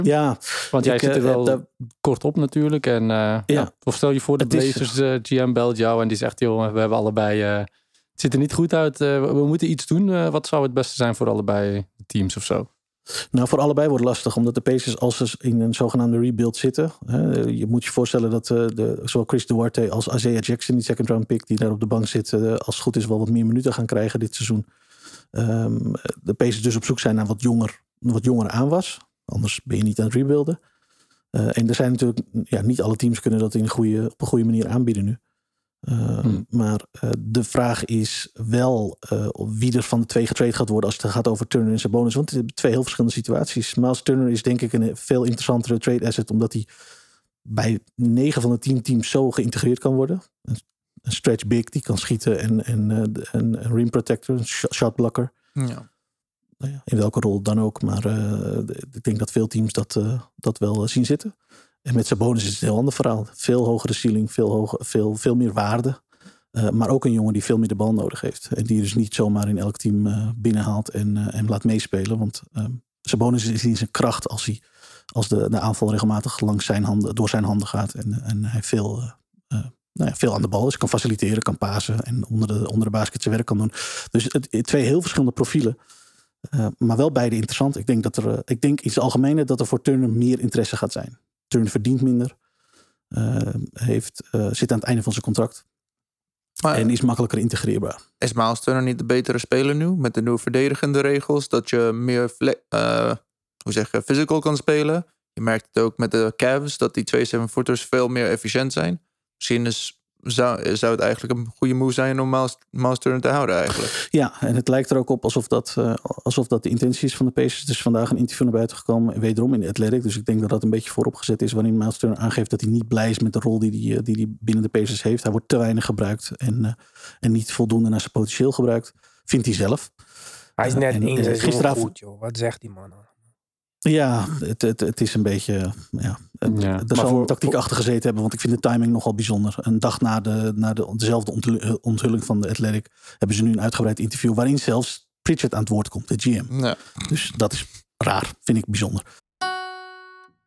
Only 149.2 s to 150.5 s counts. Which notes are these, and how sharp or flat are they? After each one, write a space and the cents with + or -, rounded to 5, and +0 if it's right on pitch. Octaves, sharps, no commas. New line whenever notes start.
F#4 +5